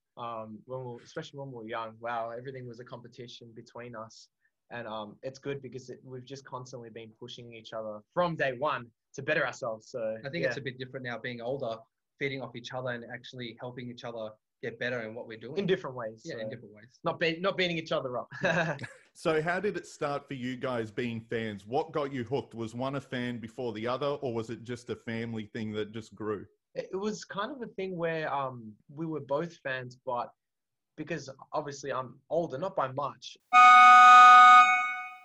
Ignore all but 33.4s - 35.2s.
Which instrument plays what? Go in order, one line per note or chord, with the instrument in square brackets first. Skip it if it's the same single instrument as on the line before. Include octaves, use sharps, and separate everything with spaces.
[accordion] F#5 D#6